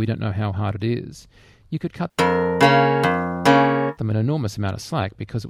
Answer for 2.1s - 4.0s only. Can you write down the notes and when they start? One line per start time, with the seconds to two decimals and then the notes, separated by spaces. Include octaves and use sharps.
2.19 F2 A#4
2.61 C#3 A#3 C#4
3.03 F2
3.45 C#3 A#3 C#4